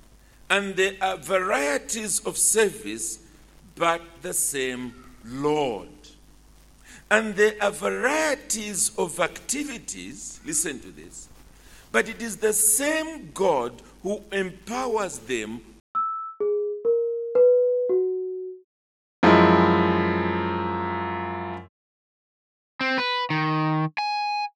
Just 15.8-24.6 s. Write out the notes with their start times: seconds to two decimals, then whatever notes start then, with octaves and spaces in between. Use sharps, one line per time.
15.95 E6
16.40 G#4
16.85 A#4
17.35 B4
17.89 F#4
19.23 F#2 F3 G#3 E4
22.81 C4
22.98 B4
23.30 D#3
23.98 G#5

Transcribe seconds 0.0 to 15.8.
And there are varieties of service, but the same Lord. And there are varieties of activities, listen to this, but it is the same God who empowers them